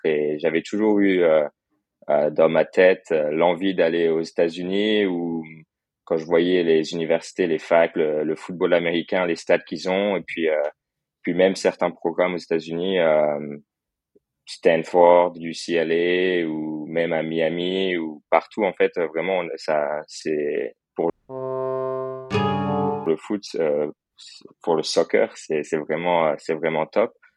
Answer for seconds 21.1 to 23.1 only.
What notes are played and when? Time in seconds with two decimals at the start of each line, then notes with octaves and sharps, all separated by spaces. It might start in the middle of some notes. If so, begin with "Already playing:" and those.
21.31 C3
22.31 G2 C#3 G#4
22.65 D3